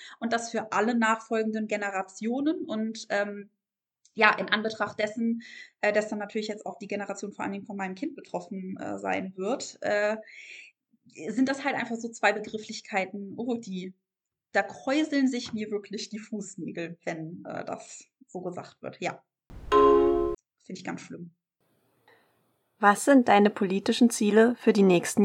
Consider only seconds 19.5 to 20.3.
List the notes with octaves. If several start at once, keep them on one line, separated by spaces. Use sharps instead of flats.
C#4 F4 G#4 C6